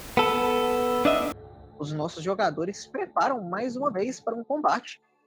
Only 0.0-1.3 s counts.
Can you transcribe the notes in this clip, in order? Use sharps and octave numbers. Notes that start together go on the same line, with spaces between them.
B3 A4
D4 D#5 E5